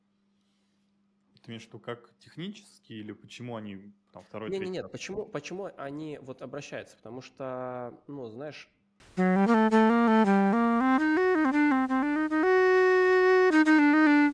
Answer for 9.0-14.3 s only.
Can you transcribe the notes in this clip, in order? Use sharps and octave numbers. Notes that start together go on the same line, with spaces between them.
F#3
G3
A#3
A3
A3
A#3
A3
G3
A#3
C4
D#4
F#4
D#4
C4
D4
C4
C4
D4
D#4
D#4
F#4
D#4
D#4
D4
D#4
D4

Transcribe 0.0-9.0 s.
Ты имеешь в виду как технически или почему они там второй, нет, третий нет, раз? почему, почему они вот обращаются? Потому что, ну, знаешь,